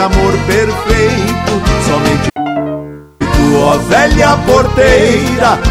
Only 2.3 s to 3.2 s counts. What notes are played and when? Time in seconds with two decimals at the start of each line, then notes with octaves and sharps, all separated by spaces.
2.36 D3 F#5
2.46 F5
2.56 D2 E5
2.66 D#5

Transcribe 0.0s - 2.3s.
amor perfeito. Somente